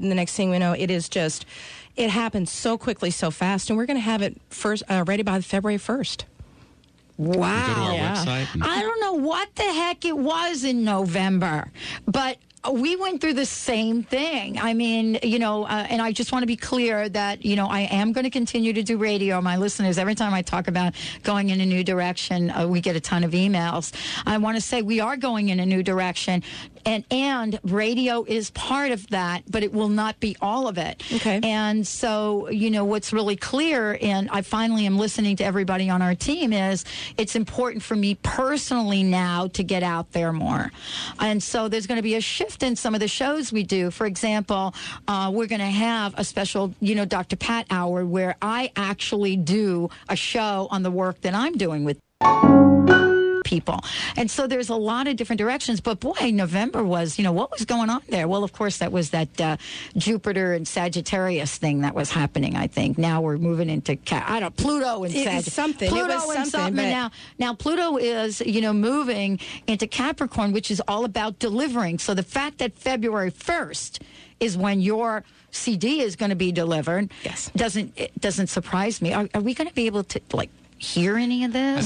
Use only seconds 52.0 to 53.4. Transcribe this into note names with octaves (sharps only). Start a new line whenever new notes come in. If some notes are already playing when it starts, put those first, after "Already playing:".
A5 C#6
G1 C#4
F#4 F#6